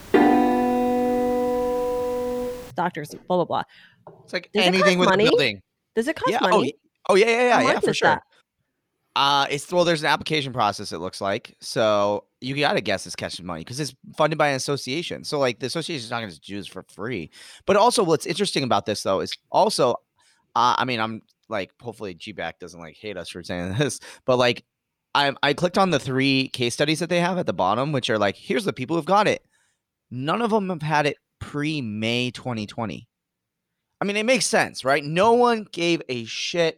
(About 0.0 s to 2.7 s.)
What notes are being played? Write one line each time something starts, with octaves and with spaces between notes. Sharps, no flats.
B3 D4 F4 G4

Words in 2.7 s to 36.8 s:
doctors, blah blah blah. It's like Does anything with money? building. Does it cost yeah. money? Oh, oh yeah, yeah, yeah, yeah, for sure. That? Uh, it's well, there's an application process. It looks like so you gotta guess it's catching money because it's funded by an association. So like the association is not going to do this for free. But also, what's interesting about this though is also, uh, I mean, I'm like, hopefully GBAC doesn't like hate us for saying this, but like, I I clicked on the three case studies that they have at the bottom, which are like, here's the people who've got it. None of them have had it pre May 2020. I mean, it makes sense, right? No one gave a shit